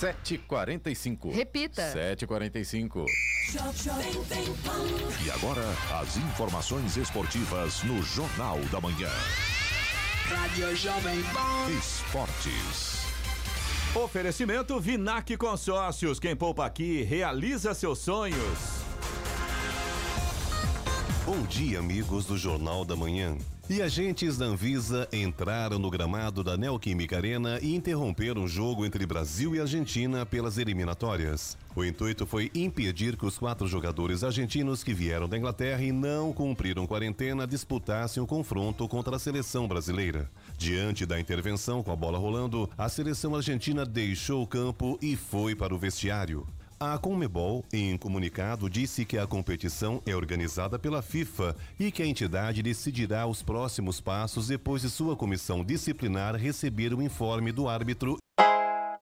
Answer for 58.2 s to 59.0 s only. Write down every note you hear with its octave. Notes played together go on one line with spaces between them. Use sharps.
G#3 E4 G#4 C5 B5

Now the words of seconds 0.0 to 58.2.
7h45. Repita. 7h45. E agora, as informações esportivas no Jornal da Manhã. Rádio Jovem Pan. Esportes. Oferecimento Vinac Consórcios. Quem poupa aqui realiza seus sonhos. Bom dia, amigos do Jornal da Manhã. E agentes da Anvisa entraram no gramado da Neoquímica Arena e interromperam o jogo entre Brasil e Argentina pelas eliminatórias. O intuito foi impedir que os quatro jogadores argentinos que vieram da Inglaterra e não cumpriram quarentena disputassem o confronto contra a seleção brasileira. Diante da intervenção com a bola rolando, a seleção argentina deixou o campo e foi para o vestiário. A Conmebol, em comunicado, disse que a competição é organizada pela FIFA e que a entidade decidirá os próximos passos depois de sua comissão disciplinar receber o informe do árbitro